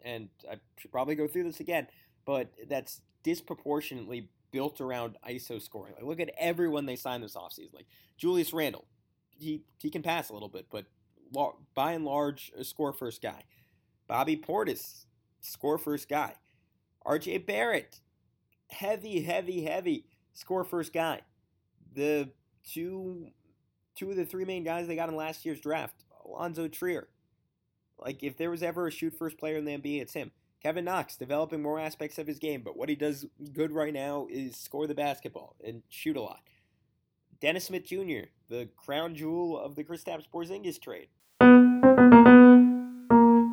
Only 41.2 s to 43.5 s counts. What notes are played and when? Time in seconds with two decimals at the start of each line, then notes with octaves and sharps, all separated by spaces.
41.41 B3
41.83 C4
41.98 B3
42.12 A#3
42.26 B3
43.10 A#3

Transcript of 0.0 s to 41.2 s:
And I should probably go through this again, but that's disproportionately built around ISO scoring. Like look at everyone they signed this offseason. Like Julius Randle, he he can pass a little bit, but by and large, a score first guy. Bobby Portis, score first guy. RJ Barrett, heavy, heavy, heavy score first guy. The two two of the three main guys they got in last year's draft, Alonzo Trier. Like if there was ever a shoot first player in the NBA, it's him. Kevin Knox developing more aspects of his game, but what he does good right now is score the basketball and shoot a lot. Dennis Smith Jr., the crown jewel of the Kristaps Porzingis trade.